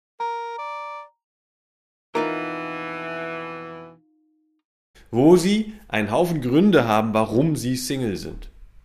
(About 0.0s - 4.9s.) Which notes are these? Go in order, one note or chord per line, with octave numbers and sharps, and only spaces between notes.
A#4 A#5
D5
F2 B2 E3 D#4 F4 A#4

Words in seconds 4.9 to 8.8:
wo sie einen Haufen Gründe haben, warum sie Single sind.